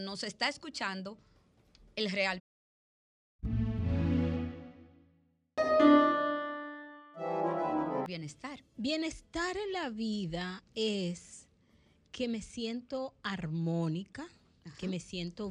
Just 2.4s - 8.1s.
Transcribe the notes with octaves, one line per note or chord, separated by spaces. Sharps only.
A2 A3 A#3
F2 E3 B3 C#4
D#5
D4
E3 F3 G3 E5
F3 C#4 E4 F4
D#2 D#3 B4 E5
E3 C#4 D#4 E4
C#3 G3 C4 A4